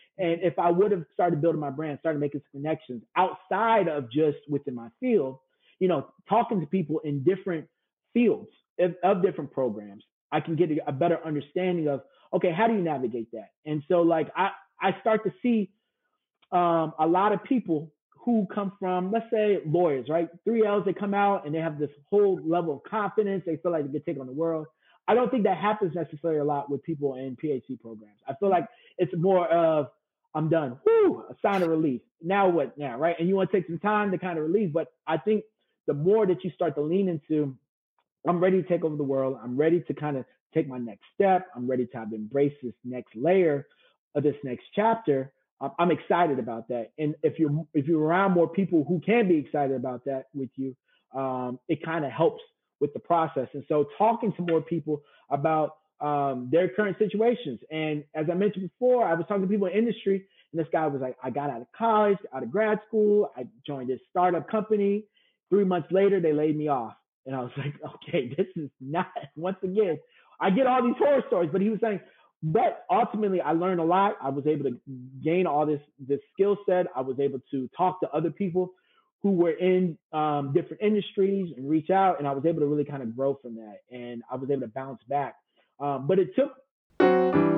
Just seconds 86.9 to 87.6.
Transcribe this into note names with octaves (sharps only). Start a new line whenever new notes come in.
F#3 C4 F#4
E3 G3 D4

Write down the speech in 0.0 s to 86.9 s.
And if I would have started building my brand, started making some connections outside of just within my field, you know, talking to people in different fields of, of different programs, I can get a, better understanding of okay, how do you navigate that? And so, like, I I start to see um, a lot of people who come from, let's say, lawyers, right? Three L's, they come out and they have this whole level of confidence. They feel like they can take on the world. I don't think that happens necessarily a lot with people in PhD programs. I feel like it's more of, I'm done. Whoo, a sign of relief. Now what now, right? And you want to take some time to kind of relieve. But I think the more that you start to lean into, I'm ready to take over the world. I'm ready to kind of take my next step. I'm ready to have embrace this next layer of this next chapter. I'm excited about that. And if you're if you're around more people who can be excited about that with you, um, it kind of helps with the process. And so talking to more people about um, their current situations. And as I mentioned before, I was talking to people in industry, and this guy was like, I got out of college, out of grad school, I joined this startup company. Three months later, they laid me off. And I was like, okay, this is not once again. I get all these horror stories, but he was saying, but ultimately, I learned a lot. I was able to gain all this this skill set. I was able to talk to other people who were in um, different industries and reach out, and I was able to really kind of grow from that. And I was able to bounce back. Um, but it took